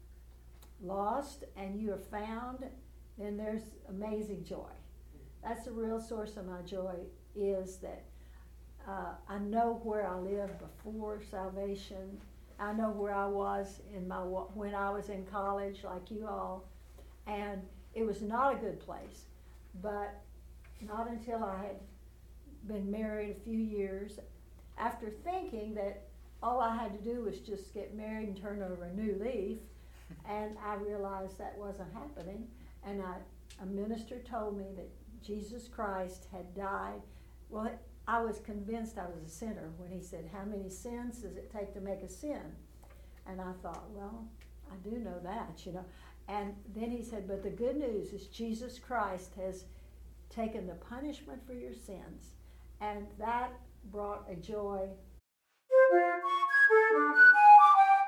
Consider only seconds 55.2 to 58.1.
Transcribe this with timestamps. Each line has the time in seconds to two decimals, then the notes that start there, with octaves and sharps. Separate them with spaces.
55.71 C5
55.90 F4
56.21 C#6
56.48 G#6
56.69 A4
56.92 D4
57.13 F#6
57.33 G#5
57.60 D6
57.75 G5